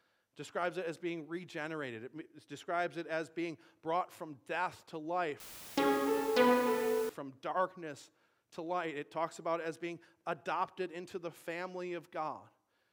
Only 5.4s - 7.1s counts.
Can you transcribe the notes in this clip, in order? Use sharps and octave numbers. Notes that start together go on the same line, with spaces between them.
C#4 G#4
A4
B3 B4
A4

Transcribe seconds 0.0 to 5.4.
describes it as being regenerated, it describes it as being brought from death to life,